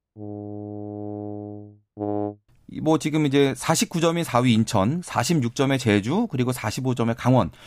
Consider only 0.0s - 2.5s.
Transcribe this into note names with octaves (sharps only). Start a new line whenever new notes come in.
G#2
G#2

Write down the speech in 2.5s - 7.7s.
뭐 지금 이제 49점이 4위 인천, 46점의 제주, 그리고 45점의 강원.